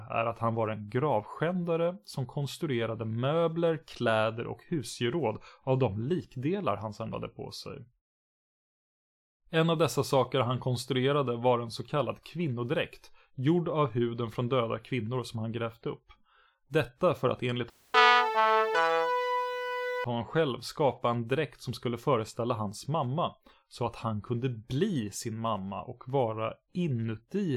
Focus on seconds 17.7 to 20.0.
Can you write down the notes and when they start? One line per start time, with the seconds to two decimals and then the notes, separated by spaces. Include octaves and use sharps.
17.94 B3 A4
18.35 A3
18.75 E3 B4